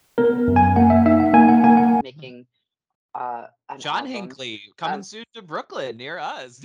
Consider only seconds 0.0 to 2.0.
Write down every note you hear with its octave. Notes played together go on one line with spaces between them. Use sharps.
B3 A#4
F#2
G#5
A#3 F#5
E5
D#4 E5
F#5
A#3 G#5
F#5
A#3 G#5
F#5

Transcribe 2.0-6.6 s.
making uh John album. Hinckley coming Um, soon to Brooklyn near us.